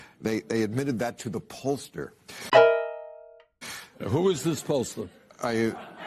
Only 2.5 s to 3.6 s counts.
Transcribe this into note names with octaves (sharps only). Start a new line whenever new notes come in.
A#4 C5 D#5 E5 G#5 B5